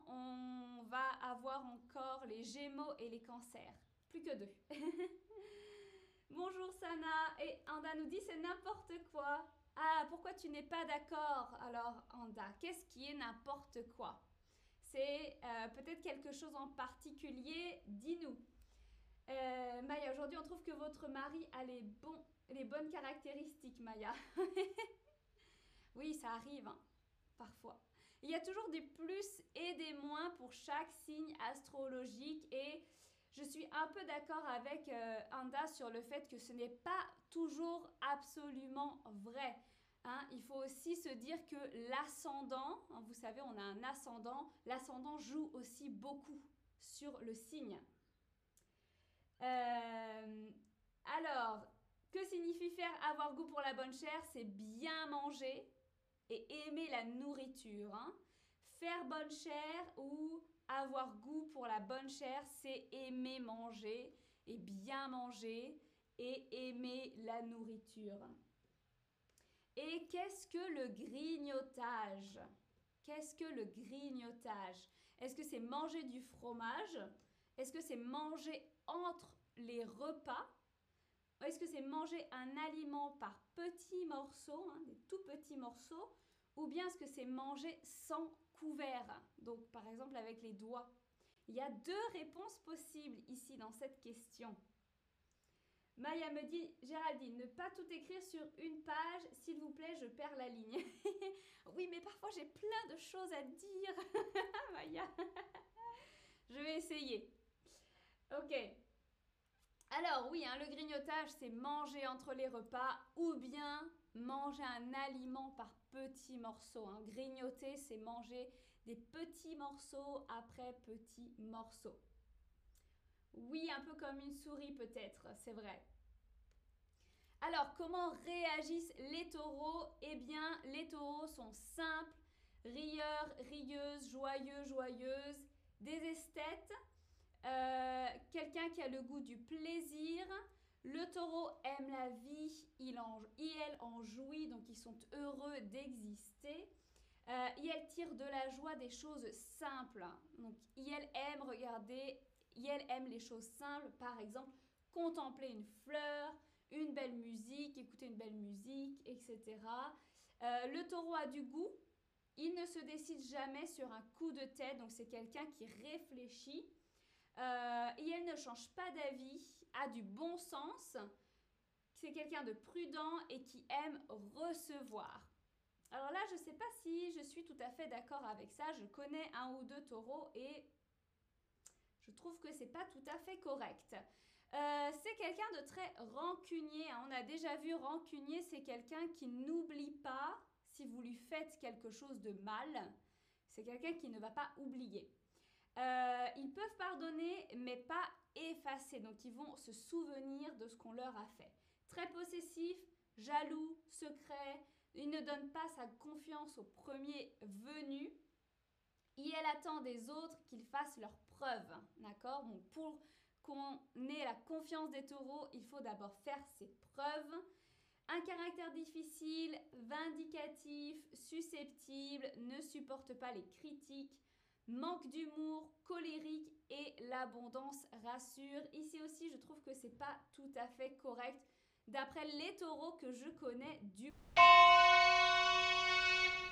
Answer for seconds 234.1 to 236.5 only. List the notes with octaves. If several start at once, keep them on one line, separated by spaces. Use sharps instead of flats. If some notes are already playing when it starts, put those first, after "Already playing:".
F#4 F5 C6 E7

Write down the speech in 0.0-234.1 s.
on va avoir encore les Gémeaux et les Cancers. Plus que deux. Bonjour Sana. Et Anda nous dit c'est n'importe quoi. Ah, pourquoi tu n'es pas d'accord? Alors Anda, qu'est-ce qui est n'importe quoi? C'est euh, peut-être quelque chose en particulier, dis-nous. Euh, Maya, aujourd'hui, on trouve que votre mari a les, bons, les bonnes caractéristiques, Maya. oui, ça arrive, hein, parfois. Il y a toujours des plus et des moins pour chaque signe astrologique et je suis un peu d'accord avec euh, Anda sur le fait que ce n'est pas toujours absolument vrai. Hein, il faut aussi se dire que l'ascendant, hein, vous savez, on a un ascendant, l'ascendant joue aussi beaucoup sur le signe. Euh, alors, que signifie faire avoir goût pour la bonne chair? C'est bien manger et aimer la nourriture. Hein. Faire bonne chair ou avoir goût pour la bonne chair, c'est aimer manger et bien manger et aimer la nourriture. Et qu'est-ce que le grignotage? Qu'est-ce que le grignotage? Est-ce que c'est manger du fromage? Est-ce que c'est manger entre les repas? Est-ce que c'est manger un aliment par petits morceaux, hein, des tout petits morceaux? Ou bien est-ce que c'est manger sans couvert? Donc par exemple avec les doigts. Il y a deux réponses possibles ici dans cette question. Maya me dit, Géraldine, ne pas tout écrire sur une page, s'il vous plaît, je perds la ligne. oui, mais parfois j'ai plein de choses à dire. Maya, je vais essayer. Ok. Alors oui, hein, le grignotage, c'est manger entre les repas ou bien manger un aliment par petits morceaux. Hein. Grignoter, c'est manger des petits morceaux après petits morceaux. Oui, un peu comme une souris peut-être, c'est vrai. Alors, comment réagissent les taureaux? Eh bien, les taureaux sont simples, rieurs, rieuses, joyeux, joyeuses, des esthètes, euh, quelqu'un qui a le goût du plaisir. Le taureau aime la vie, il, en, elle en jouit, donc ils sont heureux d'exister. Euh, elle tire de la joie des choses simples. Donc, elle aime regarder, elle aime les choses simples, par exemple, contempler une fleur, une belle musique, écouter une belle musique, etc. Euh, le taureau a du goût, il ne se décide jamais sur un coup de tête, donc c'est quelqu'un qui réfléchit. Euh, et ne change pas d'avis, a du bon sens. C'est quelqu'un de prudent et qui aime recevoir. Alors là, je ne sais pas si je suis tout à fait d'accord avec ça. Je connais un ou deux taureaux et je trouve que c'est pas tout à fait correct. Euh, c'est quelqu'un de très rancunier. Hein. On a déjà vu rancunier, c'est quelqu'un qui n'oublie pas si vous lui faites quelque chose de mal. C'est quelqu'un qui ne va pas oublier. Euh, ils peuvent pardonner, mais pas effacer. Donc, ils vont se souvenir de ce qu'on leur a fait. Très possessif, jaloux, secret. Il ne donne pas sa confiance au premier venu. Et elle attend des autres qu'ils fassent leurs D'accord? Bon, pour qu'on ait la confiance des taureaux, il faut d'abord faire ses preuves. Un caractère difficile, vindicatif, susceptible, ne supporte pas les critiques, manque d'humour, colérique et l'abondance rassure. Ici aussi, je trouve que c'est pas tout à fait correct d'après les taureaux que je connais du